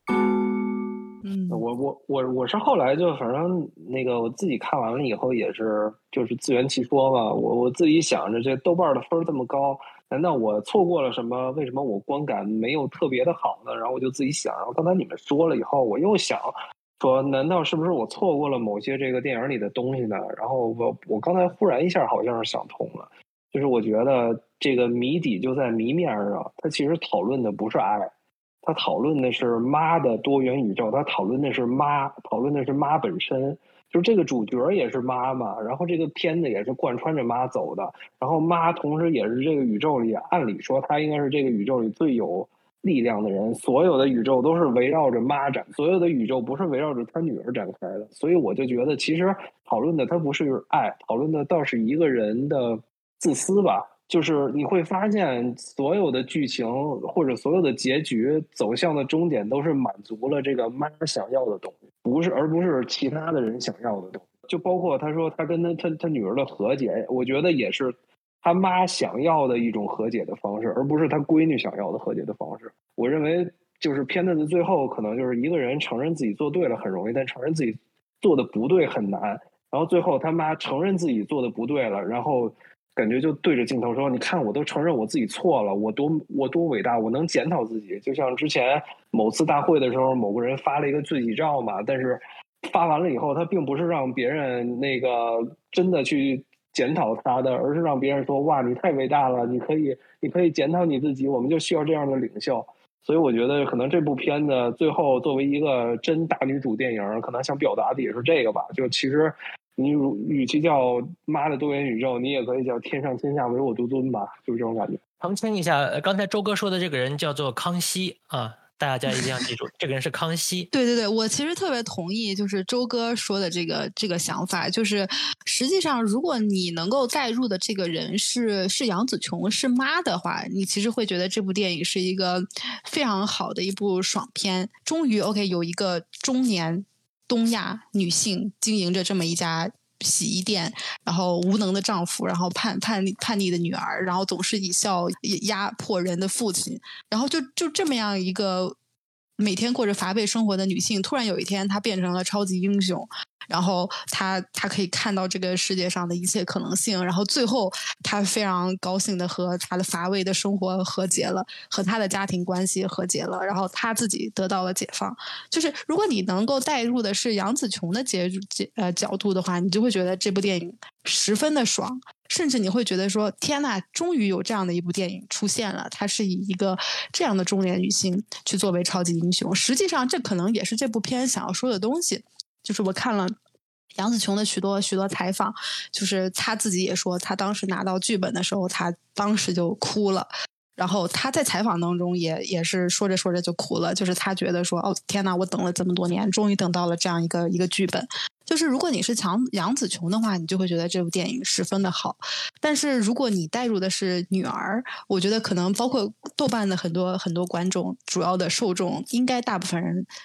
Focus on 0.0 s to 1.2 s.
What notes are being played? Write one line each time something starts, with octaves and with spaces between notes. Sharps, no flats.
G#3 B3 F#4 A5 D6 C#7